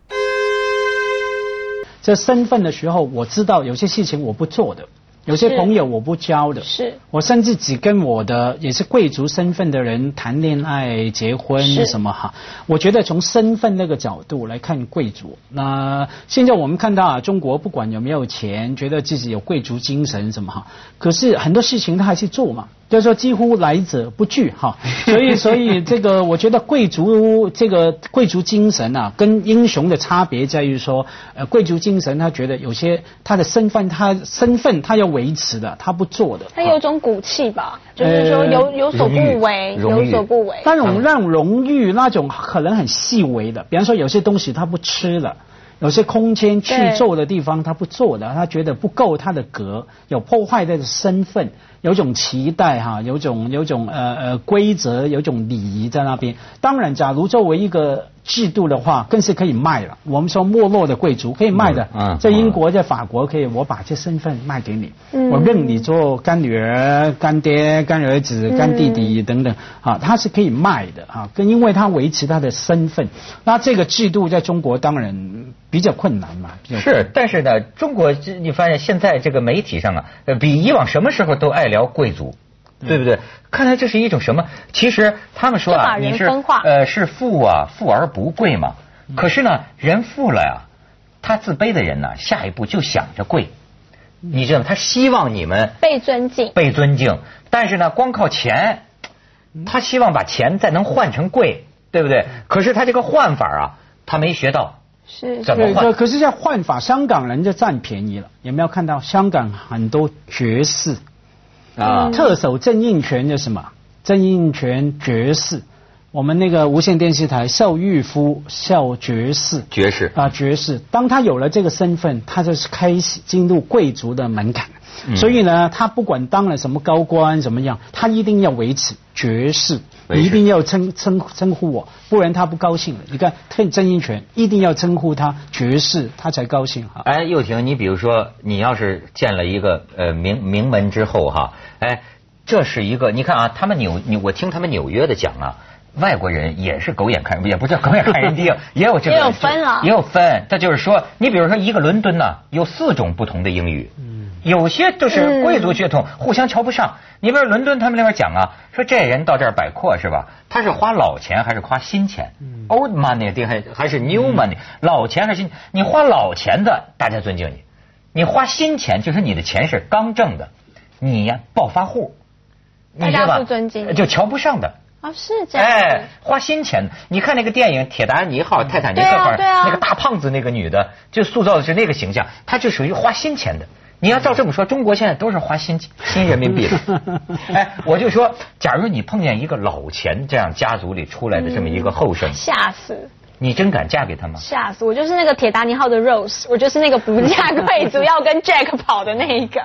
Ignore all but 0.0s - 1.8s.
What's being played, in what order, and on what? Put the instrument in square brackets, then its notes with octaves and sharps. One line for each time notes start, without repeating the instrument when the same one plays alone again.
[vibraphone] G#4 [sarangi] C5